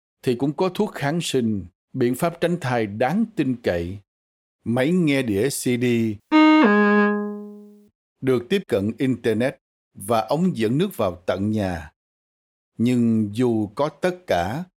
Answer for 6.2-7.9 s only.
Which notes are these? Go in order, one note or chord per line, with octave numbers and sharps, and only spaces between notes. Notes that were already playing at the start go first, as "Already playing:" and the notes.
D#4
G#3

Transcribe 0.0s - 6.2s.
thì cũng có thuốc kháng sinh, biện pháp tránh thai đáng tin cậy. Máy nghe đĩa cd